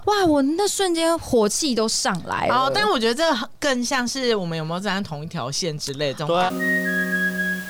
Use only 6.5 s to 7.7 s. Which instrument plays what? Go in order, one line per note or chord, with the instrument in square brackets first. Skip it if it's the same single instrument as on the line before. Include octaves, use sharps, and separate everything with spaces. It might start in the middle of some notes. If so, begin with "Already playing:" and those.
Already playing: [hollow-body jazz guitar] F#3 C4 D#4
[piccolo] A#6
G#6
G#6
G#6